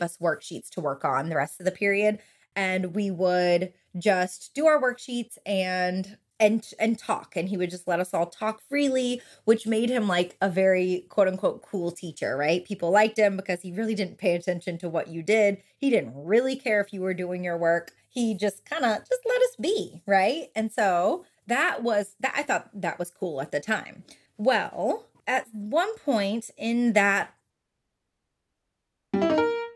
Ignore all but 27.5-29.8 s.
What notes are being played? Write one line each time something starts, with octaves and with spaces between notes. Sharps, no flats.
G3
E4
D#4
A#4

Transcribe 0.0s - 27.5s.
us worksheets to work on the rest of the period. And we would just do our worksheets and and and talk. And he would just let us all talk freely which made him like a very quote unquote cool teacher right? People liked him because he really didn't pay attention to what you did. He didn't really care if you were doing your work. He just kind of just let us be right? And so that was that I thought that was cool at the time. Well, at one point in that